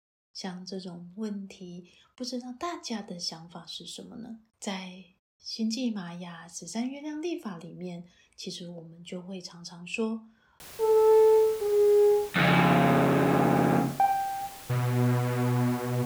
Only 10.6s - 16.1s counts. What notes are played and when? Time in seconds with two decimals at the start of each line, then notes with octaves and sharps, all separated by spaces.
10.80 A4
11.61 G#4
12.36 F2 C#3
14.00 G5
14.69 B2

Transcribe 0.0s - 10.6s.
像这种问题，不知道大家的想法是什么呢？在星际玛雅十三月亮历法里面，其实我们就会常常说，